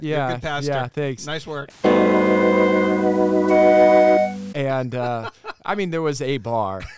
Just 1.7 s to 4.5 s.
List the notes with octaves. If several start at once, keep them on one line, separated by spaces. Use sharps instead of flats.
G2 A3 B3 D#4 F#4 B4 C5
D#5 F#5